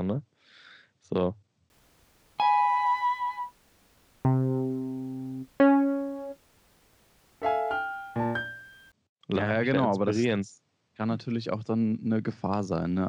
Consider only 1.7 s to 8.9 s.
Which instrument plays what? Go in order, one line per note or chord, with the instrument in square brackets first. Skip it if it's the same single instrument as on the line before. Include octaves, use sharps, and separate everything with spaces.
[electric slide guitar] G#5 [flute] B5
[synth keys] C3
C#4
[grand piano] A4 E5 F5 G#5
G5 F6
A#2 A5
G6